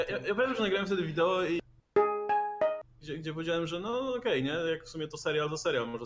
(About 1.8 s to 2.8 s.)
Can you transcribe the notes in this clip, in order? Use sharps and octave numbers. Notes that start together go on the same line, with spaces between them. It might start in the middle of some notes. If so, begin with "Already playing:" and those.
G#4
G#5
D#5